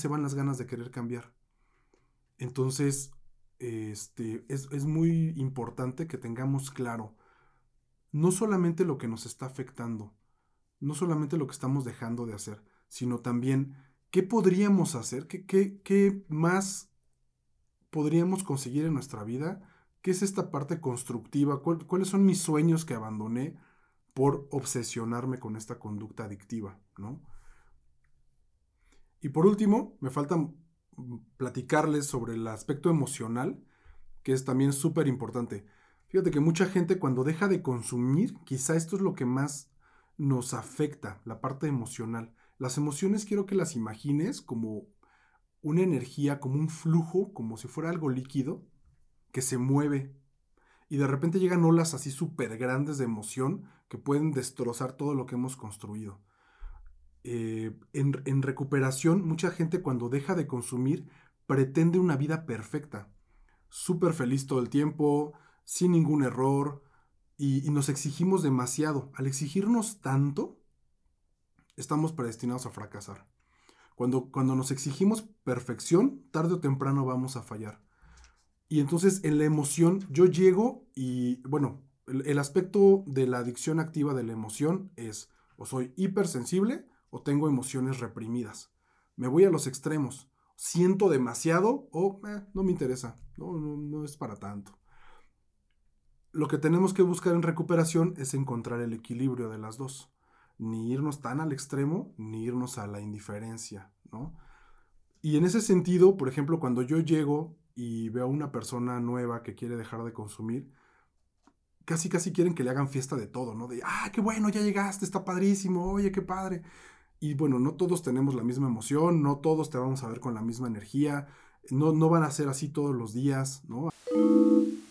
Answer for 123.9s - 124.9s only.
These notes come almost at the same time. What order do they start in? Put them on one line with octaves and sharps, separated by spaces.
B4 D#4 A3 E4 C#4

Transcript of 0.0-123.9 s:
se van las ganas de querer cambiar. Entonces, este, es, es muy importante que tengamos claro no solamente lo que nos está afectando, no solamente lo que estamos dejando de hacer, sino también qué podríamos hacer, qué, qué, qué más podríamos conseguir en nuestra vida ¿Qué es esta parte constructiva? ¿Cuáles son mis sueños que abandoné por obsesionarme con esta conducta adictiva? ¿no? Y por último, me falta platicarles sobre el aspecto emocional, que es también súper importante. Fíjate que mucha gente cuando deja de consumir, quizá esto es lo que más nos afecta, la parte emocional. Las emociones quiero que las imagines como una energía, como un flujo, como si fuera algo líquido, que se mueve. Y de repente llegan olas así súper grandes de emoción que pueden destrozar todo lo que hemos construido. Eh, en, recuperación, mucha gente cuando deja de consumir pretende una vida perfecta, súper feliz todo el tiempo, sin ningún error, y, nos exigimos demasiado. Al exigirnos tanto, estamos predestinados a fracasar. Cuando, cuando nos exigimos perfección, tarde o temprano vamos a fallar. Y entonces en la emoción yo llego y, bueno, el, aspecto de la adicción activa de la emoción es o soy hipersensible o tengo emociones reprimidas. Me voy a los extremos. Siento demasiado o eh, no me interesa. No, no, no es para tanto. Lo que tenemos que buscar en recuperación es encontrar el equilibrio de las dos. Ni irnos tan al extremo, ni irnos a la indiferencia, ¿no? Y en ese sentido, por ejemplo, cuando yo llego y veo a una persona nueva que quiere dejar de consumir, casi casi quieren que le hagan fiesta de todo, ¿no? De, ah, qué bueno, ya llegaste, está padrísimo, oye, qué padre. Y bueno, no todos tenemos la misma emoción, no todos te vamos a ver con la misma energía, no, no van a ser así todos los días, ¿no?